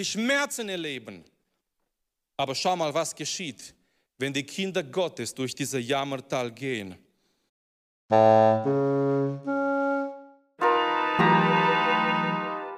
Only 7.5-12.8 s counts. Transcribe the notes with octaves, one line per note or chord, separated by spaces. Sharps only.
A2
C#3
C#4
D#4 F4 A#4 B4 A5
E3 F#3 A3 F4 G4 A#5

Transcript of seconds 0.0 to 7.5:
Schmerzen erleben. Aber schau mal, was geschieht, wenn die Kinder Gottes durch diese Jammertal gehen.